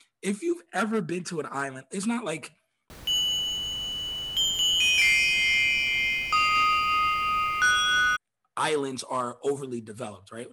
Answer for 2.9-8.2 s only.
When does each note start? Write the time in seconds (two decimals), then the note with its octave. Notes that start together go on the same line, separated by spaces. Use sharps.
3.07 F#7
4.37 G7
4.59 F#7
4.80 D#7
4.98 D7
5.02 C7
6.32 D#6
7.62 F#6